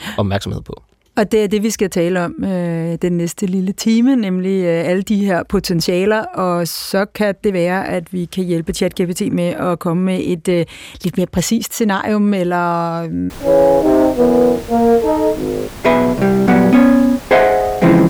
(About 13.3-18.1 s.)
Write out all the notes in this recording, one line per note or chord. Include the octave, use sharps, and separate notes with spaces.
C#3 E3 C#4
C3 D#4
F#2 E3 B3
A#3
D#4 A4
G#1
B1 B2 G#4 B4 E5 B5
C2 G3
A#2 F#3 G3 B3 F#5
B3 C#4 C#5
G#4 C5 D#5 E5 F#5
C#3 E3 F3 G#3 C4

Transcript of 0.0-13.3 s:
opmærksomhed på. Og det er det, vi skal tale om øh, den næste lille time, nemlig øh, alle de her potentialer, og så kan det være, at vi kan hjælpe ChatGPT med at komme med et øh, lidt mere præcist scenarium, eller øh,